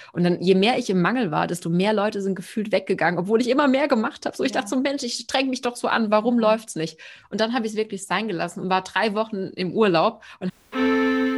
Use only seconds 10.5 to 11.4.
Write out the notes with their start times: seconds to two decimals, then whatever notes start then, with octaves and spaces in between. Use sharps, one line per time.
10.73 C4 A4